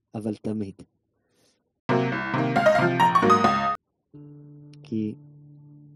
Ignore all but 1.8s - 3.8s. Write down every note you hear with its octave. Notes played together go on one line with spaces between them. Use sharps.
C3 F#3 A#3
C2
C3 D#3 A#3
C#2 F5
D#5
F5
C3 F3
A#1 A#5
C#6
G#2 F#3 A#3
D#6
C#2 D#6